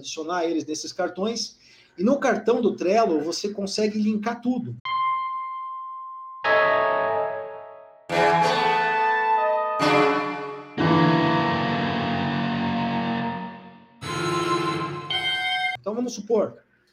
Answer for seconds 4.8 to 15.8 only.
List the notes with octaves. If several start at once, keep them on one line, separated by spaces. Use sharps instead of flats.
C6
A4 C#5 D#5 E5 G#5 A#5
E2 E3
A3 B3 A5
D#5
C#3 F#3 D4
D3 E3 F#3 A#3
D3 E3 F4 C6 E6
F#5 G6 C7 G7